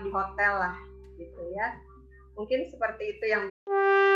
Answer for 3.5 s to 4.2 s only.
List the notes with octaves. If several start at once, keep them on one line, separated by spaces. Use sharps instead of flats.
G4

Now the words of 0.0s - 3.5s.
di hotel lah gitu ya mungkin seperti itu yang